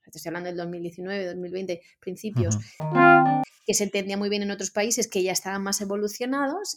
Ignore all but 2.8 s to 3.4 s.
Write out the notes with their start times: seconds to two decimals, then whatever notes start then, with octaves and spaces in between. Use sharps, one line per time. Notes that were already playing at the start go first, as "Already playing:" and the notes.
Already playing: D#3
2.94 C4 F4
3.25 D4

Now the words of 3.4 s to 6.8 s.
que se entendía muy bien en otros países que ya estaban más evolucionados.